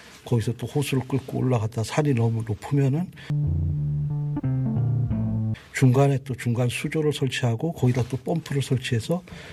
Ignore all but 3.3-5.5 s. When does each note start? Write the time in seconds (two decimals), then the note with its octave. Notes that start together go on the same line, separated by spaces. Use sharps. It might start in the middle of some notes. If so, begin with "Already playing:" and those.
Already playing: D3 D4
3.43 F2 C3
3.77 D2
4.10 D3
4.37 D4
4.43 D2 C3 C4
4.66 A3
4.76 A#2 D3 A#3
5.10 A#1 A2 A3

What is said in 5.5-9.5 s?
중간에 또 중간 수조를 설치하고 거기다 또 펌프를 설치해서